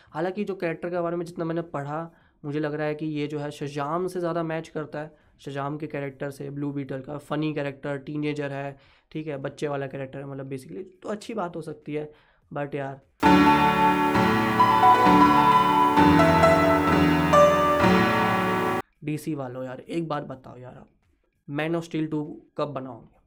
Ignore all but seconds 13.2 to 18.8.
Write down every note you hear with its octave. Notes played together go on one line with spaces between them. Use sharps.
D2 D3 F#3 A5
A5
B1 A2 F#3
B5
A5
F#5
B4
D2 D3 F#3 A5
B5
A5
B5
F#1 E2 D3 F#3 A5
E5
E5
E2 D3 F#3
D5
B1 A2 F#3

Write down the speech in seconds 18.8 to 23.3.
डीसी वालों, यार, एक बात बताओ यार आप। मैन ऑफ़ स्टील टू कब बनाओगे?